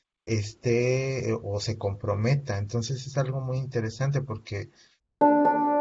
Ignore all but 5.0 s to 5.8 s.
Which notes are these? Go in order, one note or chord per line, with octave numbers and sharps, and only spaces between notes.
D4
D4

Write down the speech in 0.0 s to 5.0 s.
esté o se comprometa. Entonces es algo muy interesante porque